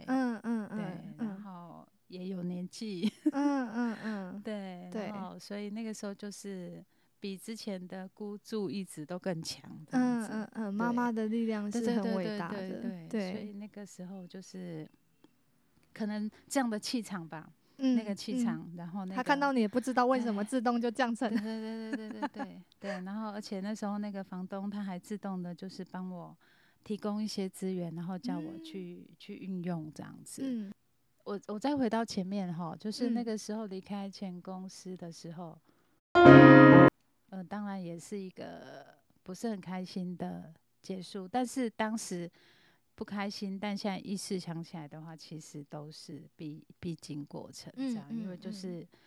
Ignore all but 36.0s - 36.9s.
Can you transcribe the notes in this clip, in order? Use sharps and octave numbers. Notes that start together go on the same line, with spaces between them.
F4
C#3 C4 D#4
F3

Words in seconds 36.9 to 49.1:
呃，当然也是一个不是很开心的结束。但是当时不开心，但现在意识想起来的话，其实都是必必经过程这样，因为就是